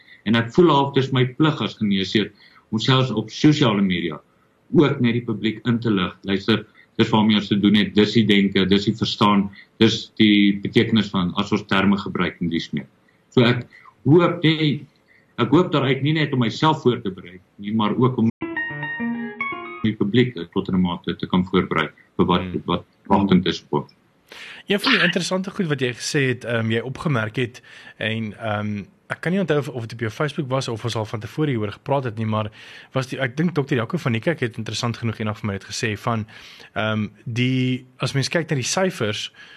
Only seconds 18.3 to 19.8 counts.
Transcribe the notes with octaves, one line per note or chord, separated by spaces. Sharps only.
E4
A#5
D3
A#5
A#3
G#4
C#6
F4
D#6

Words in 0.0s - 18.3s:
En ek voel half dis my plig as geneesheer om selfs op sosiale media ook net die publiek in te lig. Luister, dis waarmee ons te doen het. Dis die denke, dis die verstaan, dis die betekenis van as ons terme gebruik in dies meer. So ek hoop net ek hoop daar uit nie net om myself voor te berei nie, maar ook om